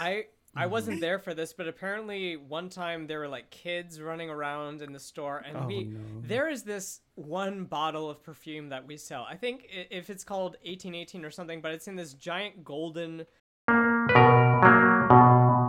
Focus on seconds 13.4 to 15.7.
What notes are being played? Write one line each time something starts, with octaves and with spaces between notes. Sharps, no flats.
A#3
B4
B2 A#4
F#3 A#3
B2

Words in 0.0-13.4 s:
I I Mm-hmm. wasn't there for this, but apparently one time there were like kids running around in the store, and Oh, we no. there is this one bottle of perfume that we sell. I think if it's called eighteen eighteen or something, but it's in this giant golden